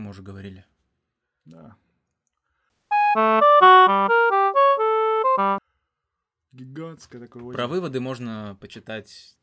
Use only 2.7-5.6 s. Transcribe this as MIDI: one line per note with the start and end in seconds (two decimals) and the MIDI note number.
2.92 3.15 80
3.16 3.39 57
3.41 3.58 74
3.62 3.86 66
3.88 4.04 55
4.09 4.28 70
4.31 4.48 67
4.55 4.74 73
4.79 5.19 69
5.24 5.37 72
5.38 5.54 55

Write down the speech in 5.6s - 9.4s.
Гигантское такое. Про выводы можно почитать